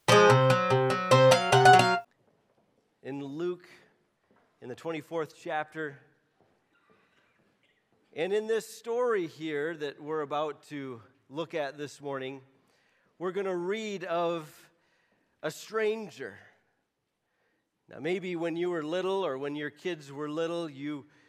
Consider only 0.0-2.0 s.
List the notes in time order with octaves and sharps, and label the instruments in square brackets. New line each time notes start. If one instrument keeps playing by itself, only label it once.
[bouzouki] F3 G#3 C5
C3
F#3
C3
F#3
C3 C5
F#3 F5
C3 F#5
F#5
F#3
F5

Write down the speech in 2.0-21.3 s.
In Luke, in the 24th chapter, and in this story here that we're about to look at this morning, we're going to read of a stranger. Now, maybe when you were little or when your kids were little, you,